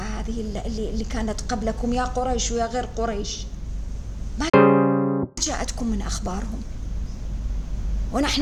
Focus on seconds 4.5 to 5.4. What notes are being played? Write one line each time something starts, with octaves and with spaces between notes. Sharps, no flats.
C#3 G3 G#4 C5